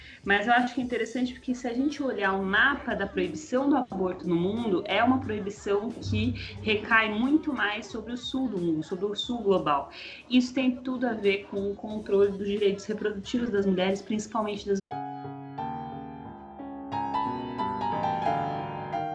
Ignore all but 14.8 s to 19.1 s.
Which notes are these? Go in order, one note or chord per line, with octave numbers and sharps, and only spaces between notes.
C#3 F#5 G#5
C#3
D#2 G5 A5
C#3
C#2
C#4
C#2 G#5 A#5
A5 B5
B2
G2 A5 B5
G#5 A#5
A1
G5 A5
G#5
D3 F5 G5
D3
D#3 F5 G5